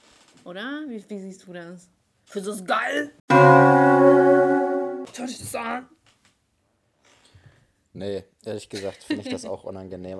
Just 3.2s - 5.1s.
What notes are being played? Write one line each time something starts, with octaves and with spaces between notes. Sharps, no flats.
C#3 C4 C#4 F#4 C5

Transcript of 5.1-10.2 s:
Schau dich das an. Nee, ehrlich gesagt finde ich das auch unangenehm.